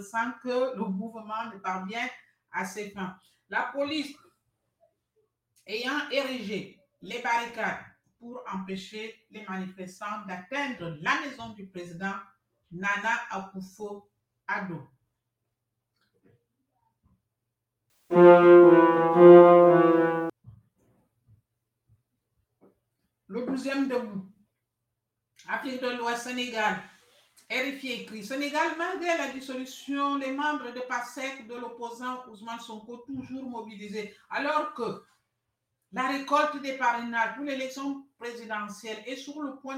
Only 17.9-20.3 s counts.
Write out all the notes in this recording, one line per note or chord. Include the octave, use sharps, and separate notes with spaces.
F3
E3
F3
E3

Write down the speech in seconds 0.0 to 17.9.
sans que le mouvement ne parvienne à ses fins. La police ayant érigé les barricades pour empêcher les manifestants d'atteindre la maison du président Nana Akufo-Addo.